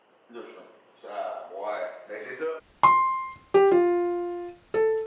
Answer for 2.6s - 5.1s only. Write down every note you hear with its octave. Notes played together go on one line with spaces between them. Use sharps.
C6
G4
F4
A4